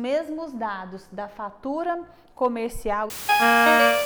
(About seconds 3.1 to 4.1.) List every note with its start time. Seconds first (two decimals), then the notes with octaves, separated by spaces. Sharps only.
3.29 G#5
3.41 A#3
3.66 D#4
3.79 D5